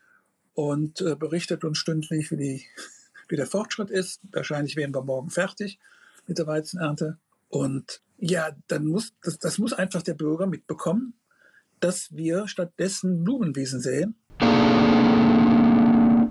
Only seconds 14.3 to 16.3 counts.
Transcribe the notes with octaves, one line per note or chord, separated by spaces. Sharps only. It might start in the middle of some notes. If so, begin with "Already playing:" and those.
A3 A#3 C4 D4 D#4 G#4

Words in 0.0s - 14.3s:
und äh, berichtet uns stündlich, wie, die, wie der Fortschritt ist. Wahrscheinlich werden wir morgen fertig mit der Weizenernte. Und ja, dann muss, das, das muss einfach der Bürger mitbekommen, dass wir stattdessen Blumenwiesen säen.